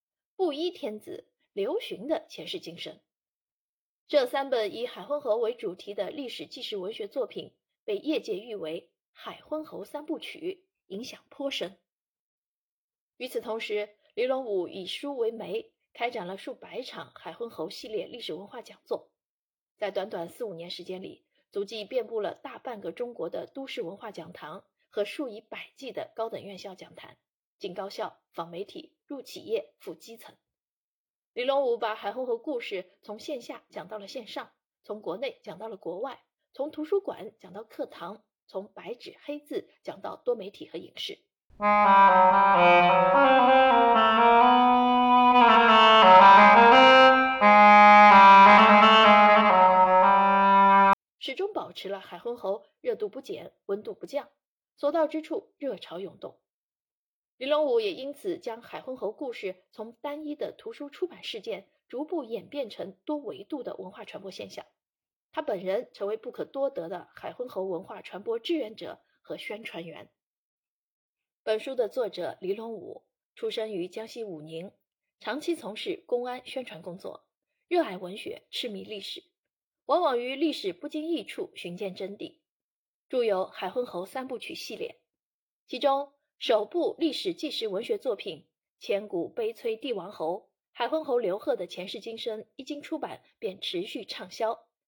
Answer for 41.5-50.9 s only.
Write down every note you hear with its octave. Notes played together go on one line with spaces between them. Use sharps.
G#3
G3
F#3
G3
F3
F3
F#3
C#4
C4
B3
C4
A#3
A3
A#3
B3
B3
A#3
A3
A#3
A3
F#3
G3
G#3
A#3
C4
G#3
G3
G#3
A3
G#3
A3
G#3
G#3
A3
G#3
F#3
F#3
F#3
G3